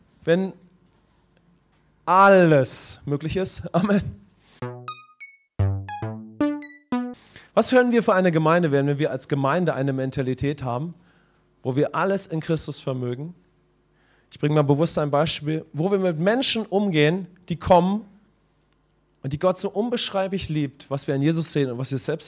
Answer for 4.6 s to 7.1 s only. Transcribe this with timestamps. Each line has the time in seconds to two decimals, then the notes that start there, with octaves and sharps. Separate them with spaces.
4.62 B2
4.88 D#6
5.20 C#7
5.59 G2
5.89 G#5
6.02 A2
6.41 D4
6.62 B6
6.92 B3